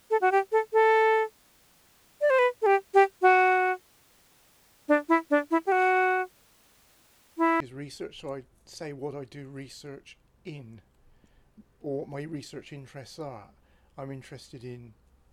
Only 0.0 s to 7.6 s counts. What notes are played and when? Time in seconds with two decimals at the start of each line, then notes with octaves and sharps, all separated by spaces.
0.10 A4
0.21 F#4
0.32 G4
0.52 A4
0.73 A4
2.21 D5
2.30 C5
2.39 B4
2.62 A4
2.66 G4
2.94 G4
3.22 F#4
4.88 D4
5.09 E4
5.30 D4
5.51 E4
5.67 G4
5.72 F#4
7.38 E4